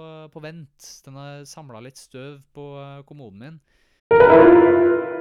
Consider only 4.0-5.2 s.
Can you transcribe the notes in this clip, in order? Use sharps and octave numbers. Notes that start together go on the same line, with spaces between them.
A#4
B4
E4
F4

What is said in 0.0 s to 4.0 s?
på vent. Den har samla litt støv på eh, kommoden min